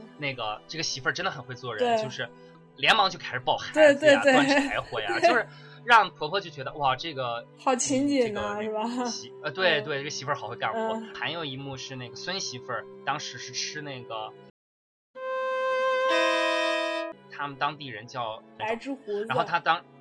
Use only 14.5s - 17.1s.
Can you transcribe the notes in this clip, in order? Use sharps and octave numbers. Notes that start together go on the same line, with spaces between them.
C5
E4 D#5